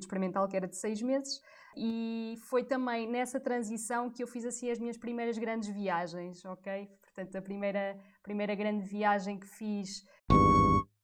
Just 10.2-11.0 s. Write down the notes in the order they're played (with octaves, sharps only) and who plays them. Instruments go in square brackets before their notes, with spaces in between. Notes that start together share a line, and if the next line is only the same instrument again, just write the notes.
[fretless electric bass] G#1 E2 G2 [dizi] C#6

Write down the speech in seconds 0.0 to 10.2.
experimental que era de seis meses e foi também nessa transição que eu fiz assim as minhas primeiras grandes viagens, ok? Portanto, a primeira, primeira grande viagem que fiz